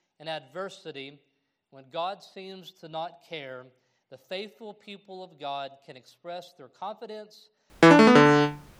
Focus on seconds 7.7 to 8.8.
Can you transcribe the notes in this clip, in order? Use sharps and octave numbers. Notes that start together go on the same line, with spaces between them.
E3
D4
A3
B3
D3